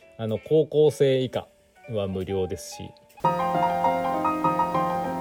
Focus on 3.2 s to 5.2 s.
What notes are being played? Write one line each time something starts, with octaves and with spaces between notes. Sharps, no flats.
F3 A#5 D#6
G5 C6
F3 F5
A#5
G5
C4 F5 A#5
G5 C6
D#4
A#5 D#6
F3 A#5 D#6
A#5 D#6
F3 G5 C6
G5
C4 G5